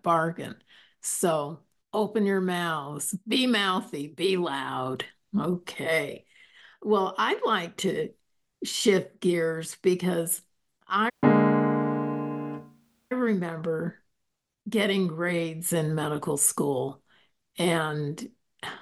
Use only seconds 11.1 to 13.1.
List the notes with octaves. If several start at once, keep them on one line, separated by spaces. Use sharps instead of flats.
D3 G#3 A#3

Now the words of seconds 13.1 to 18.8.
remember getting grades in medical school. And